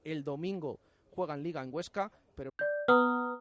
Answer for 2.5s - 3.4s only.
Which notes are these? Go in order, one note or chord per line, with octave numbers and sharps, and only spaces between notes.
D5 G6
B3 A#5 D#6 F6